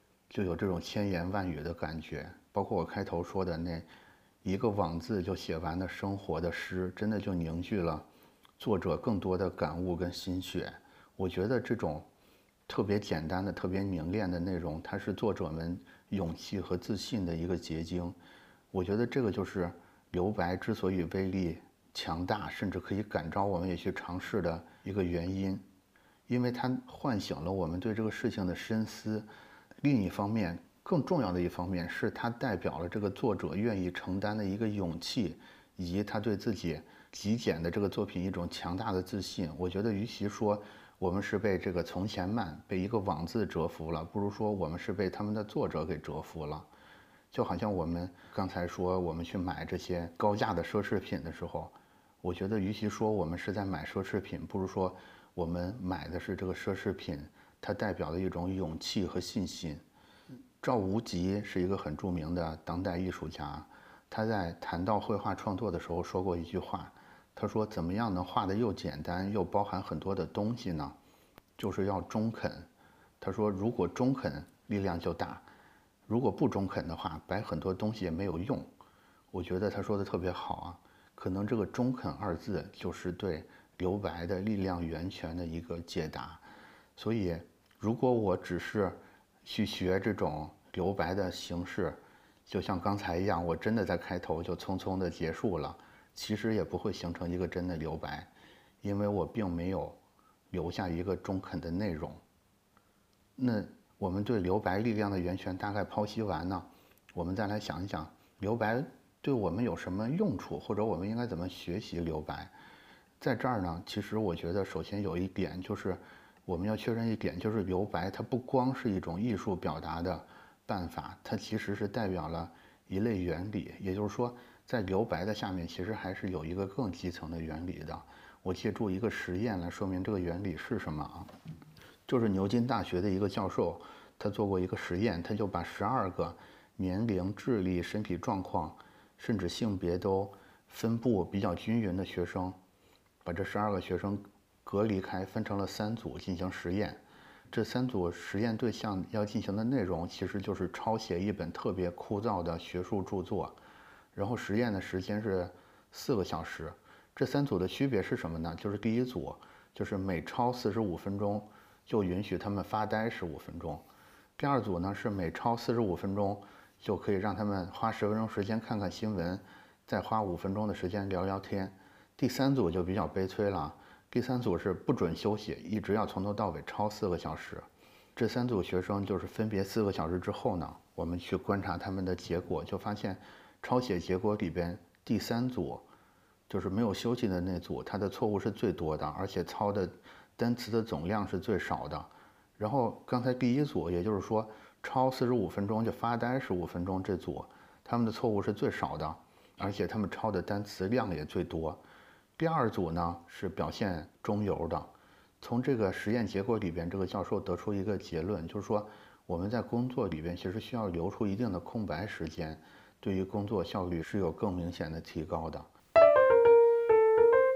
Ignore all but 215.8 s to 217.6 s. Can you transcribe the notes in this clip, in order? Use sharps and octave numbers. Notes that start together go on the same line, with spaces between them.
E5
D5
C5
A#4
A#4
A4
A#4
C5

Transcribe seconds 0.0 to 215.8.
就有这种千言万语的感觉。包括我开头说的那一个网字就写完的生活的诗，真的就凝聚了作者更多的感悟跟心血。我觉得这种。特别简单的、特别凝练的内容，它是作者们勇气和自信的一个结晶。我觉得这个就是留白之所以威力强大，甚至可以感召我们也去尝试的一个原因，因为它唤醒了我们对这个事情的深思。另一方面，更重要的一方面是它代表了这个作者愿意承担的一个勇气，以及他对自己极简的这个作品一种强大的自信。我觉得，与其说，我们是被这个从前慢被一个网字折服了，不如说我们是被他们的作者给折服了。就好像我们刚才说我们去买这些高价的奢侈品的时候，我觉得与其说我们是在买奢侈品，不如说我们买的是这个奢侈品，它代表的一种勇气和信心。赵无极是一个很著名的当代艺术家，他在谈到绘画创作的时候说过一句话。他说：“怎么样能画的又简单又包含很多的东西呢？就是要中肯。”他说：“如果中肯，力量就大；如果不中肯的话，摆很多东西也没有用。”我觉得他说的特别好啊。可能这个“中肯”二字就是对留白的力量源泉的一个解答。所以，如果我只是去学这种留白的形式，就像刚才一样，我真的在开头就匆匆的结束了。其实也不会形成一个真的留白，因为我并没有留下一个中肯的内容。那我们对留白力量的源泉大概剖析完呢，我们再来想一想，留白对我们有什么用处，或者我们应该怎么学习留白？在这儿呢，其实我觉得首先有一点就是我们要确认一点，就是留白它不光是一种艺术表达的办法，它其实是代表了一类原理，也就是说。在留白的下面，其实还是有一个更基层的原理的。我借助一个实验来说明这个原理是什么啊？就是牛津大学的一个教授，他做过一个实验，他就把十二个年龄、智力、身体状况，甚至性别都分布比较均匀的学生，把这十二个学生隔离开，分成了三组进行实验。这三组实验对象要进行的内容，其实就是抄写一本特别枯燥的学术著作。然后实验的时间是四个小时，这三组的区别是什么呢？就是第一组就是每超四十五分钟就允许他们发呆十五分钟，第二组呢是每超四十五分钟就可以让他们花十分钟时间看看新闻，再花五分钟的时间聊聊天，第三组就比较悲催了，第三组是不准休息，一直要从头到尾抄四个小时。这三组学生就是分别四个小时之后呢，我们去观察他们的结果，就发现抄写结果里边第三组就是没有休息的那组，他的错误是最多的，而且抄的单词的总量是最少的。然后刚才第一组，也就是说抄四十五分钟就发呆十五分钟这组，他们的错误是最少的，而且他们抄的单词量也最多。第二组呢是表现中游的。从这个实验结果里边，这个教授得出一个结论，就是说我们在工作里边其实需要留出一定的空白时间，对于工作效率是有更明显的提高的。